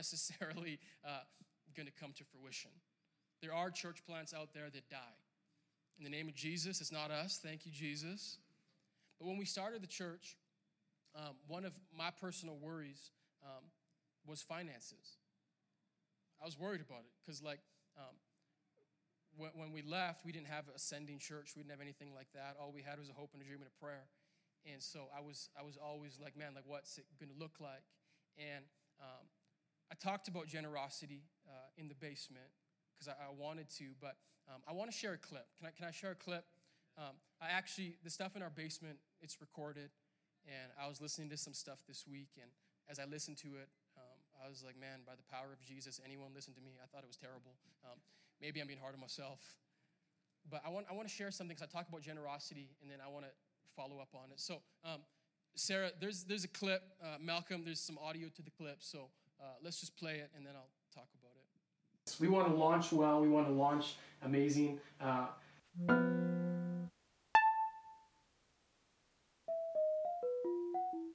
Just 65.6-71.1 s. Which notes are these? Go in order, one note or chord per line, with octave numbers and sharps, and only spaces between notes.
F3
B3 F6
A5
E5
D#5
F5
B4
F4
F#5
E4